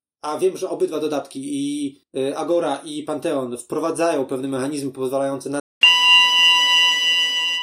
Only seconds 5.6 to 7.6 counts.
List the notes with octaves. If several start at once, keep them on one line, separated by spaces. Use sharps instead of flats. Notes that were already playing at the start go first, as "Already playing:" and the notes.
B5 F7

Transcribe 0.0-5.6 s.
a wiem, że obydwa dodatki, i y, Agora, i Pantheon wprowadzają pewne mechanizmy pozwalające na